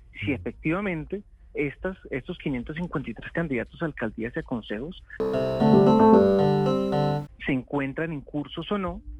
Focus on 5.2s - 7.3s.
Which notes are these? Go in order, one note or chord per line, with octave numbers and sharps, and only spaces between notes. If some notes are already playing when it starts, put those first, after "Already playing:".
Already playing: C2 A4
C3
D3 A3
G3
A3 C4
A3
G2 G3
D3
C4
D3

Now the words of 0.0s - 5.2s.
si efectivamente estas, estos 553 candidatos a alcaldías y a consejos